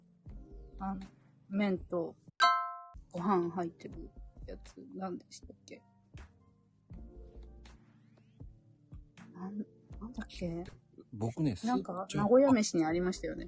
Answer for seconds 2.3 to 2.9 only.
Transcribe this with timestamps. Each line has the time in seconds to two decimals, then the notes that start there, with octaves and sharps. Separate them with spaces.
2.40 F5 C6 E6 G6